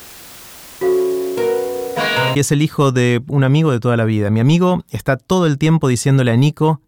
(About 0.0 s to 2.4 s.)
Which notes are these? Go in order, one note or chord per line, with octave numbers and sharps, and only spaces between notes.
F3 C#4 E4 F#4 A4 F5
F#2 B2 B3 A#4
C#3 E3 G#3 A#3 B3 F5 C#6
C3 B4 A#5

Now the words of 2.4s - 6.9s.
y es el hijo de un amigo de toda la vida. Mi amigo está todo el tiempo diciéndole a Nico